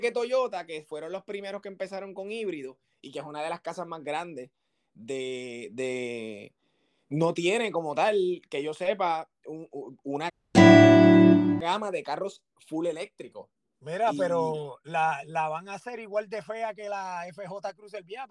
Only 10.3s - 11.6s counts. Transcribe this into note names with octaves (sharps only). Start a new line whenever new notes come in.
A2 F#3 D4 E4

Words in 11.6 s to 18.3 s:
gama de carros full eléctricos. Mira, pero la, van a hacer igual de fea que la FJ Cruz el Vía.